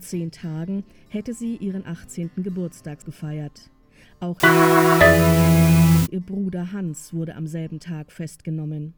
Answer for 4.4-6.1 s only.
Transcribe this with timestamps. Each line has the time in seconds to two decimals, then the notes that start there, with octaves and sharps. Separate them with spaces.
4.43 E3 E4 F#4 B4
5.01 F2 G#4 D5 E5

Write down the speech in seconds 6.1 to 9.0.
ihr Bruder Hans wurde am selben Tag festgenommen.